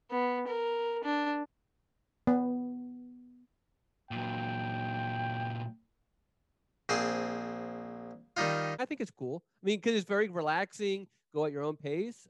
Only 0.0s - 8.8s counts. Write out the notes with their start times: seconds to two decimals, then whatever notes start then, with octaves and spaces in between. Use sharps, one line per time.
0.11 B3
0.48 A#4
1.04 D4
2.27 B3
4.11 A#2 F#3 G5
6.89 A#1 C4 G#4 C6
8.37 D#3 G3 D#4 F4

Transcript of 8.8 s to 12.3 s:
I think it's cool. I mean, because it's very relaxing, go at your own pace.